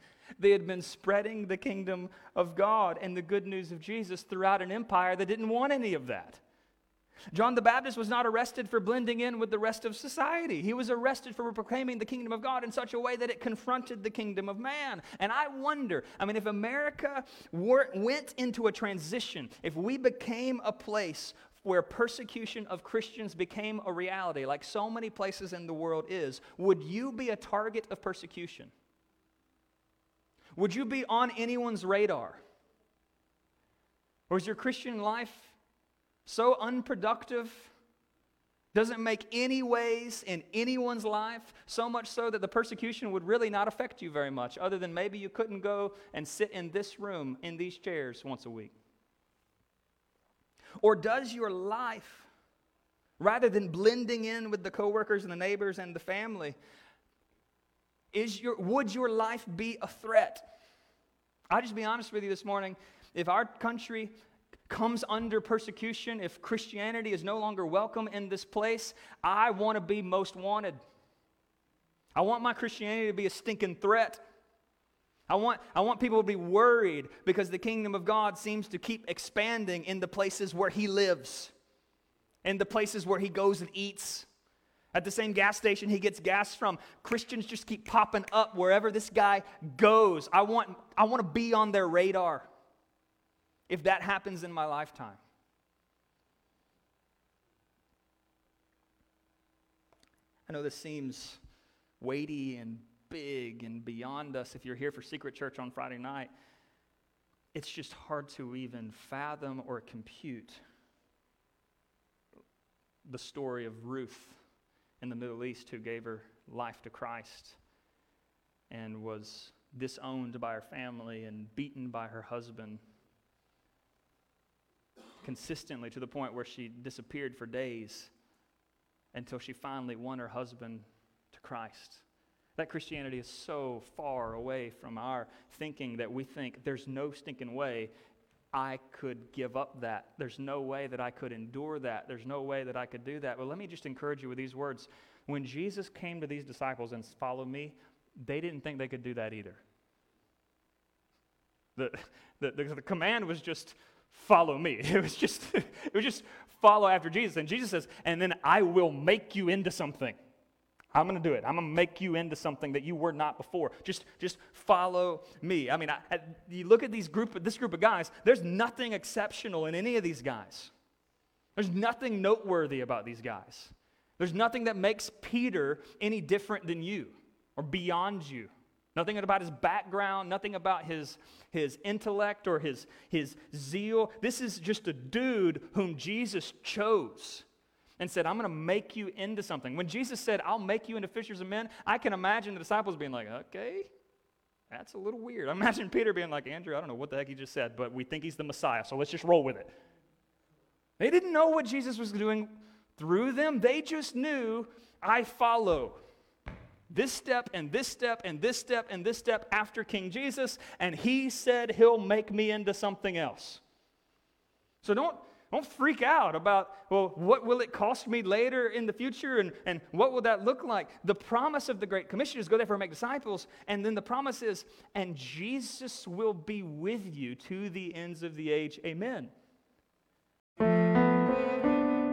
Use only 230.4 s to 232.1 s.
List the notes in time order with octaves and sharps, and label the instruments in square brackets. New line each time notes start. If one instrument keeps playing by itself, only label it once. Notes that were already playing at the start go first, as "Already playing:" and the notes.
[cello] F3 [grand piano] A3
[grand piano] B3
[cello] B3 [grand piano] C4
[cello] B3 [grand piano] D4